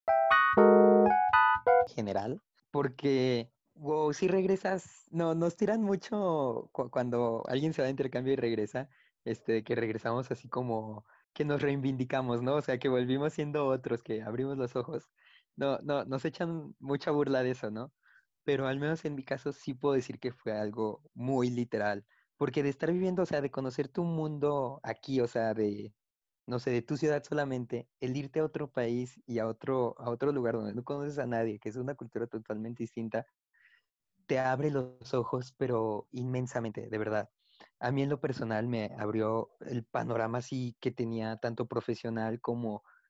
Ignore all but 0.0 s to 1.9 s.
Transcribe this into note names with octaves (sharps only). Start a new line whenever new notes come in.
E5 G5
C#6 D#6 F#6 A#6
G#3 F#4 A4 A#4 D#5 F#5
F#5 G#5
A5 B5 D#6 F#6
B4 F5 F#5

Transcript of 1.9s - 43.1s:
general, porque, wow, si regresas, no, nos tiran mucho cu- cuando alguien se va de intercambio y regresa, este, que regresamos así como que nos reivindicamos, ¿no? O sea, que volvimos siendo otros, que abrimos los ojos. No, no, nos echan mucha burla de eso, ¿no? Pero al menos en mi caso sí puedo decir que fue algo muy literal, porque de estar viviendo, o sea, de conocer tu mundo aquí, o sea, de no sé, de tu ciudad solamente, el irte a otro país y a otro, a otro lugar donde no conoces a nadie, que es una cultura totalmente distinta, te abre los ojos, pero inmensamente, de verdad. A mí en lo personal me abrió el panorama así que tenía tanto profesional como